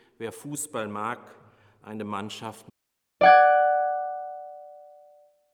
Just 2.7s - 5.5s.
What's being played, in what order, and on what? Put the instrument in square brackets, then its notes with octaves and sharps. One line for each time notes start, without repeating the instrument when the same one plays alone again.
[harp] D5 F#5 G#6